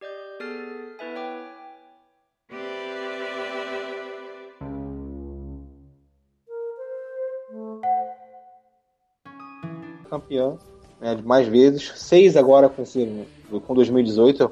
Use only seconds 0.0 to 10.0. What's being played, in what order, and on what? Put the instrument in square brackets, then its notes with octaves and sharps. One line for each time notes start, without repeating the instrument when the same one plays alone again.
[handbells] G4 D5 D#5 G6
B3 G#4 A4 F6 A6 C7
B3 E4 B4 E5 G#5
C#5 G5 D6
[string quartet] C4 G4 B4 D5 E5
[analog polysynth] C#2
[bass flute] A#4
C5
A3
[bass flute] C5 [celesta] F#5
[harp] C#4
D#6
E3
D4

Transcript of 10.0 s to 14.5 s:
campeã né, de mais vezes, seis agora com esse com 2018,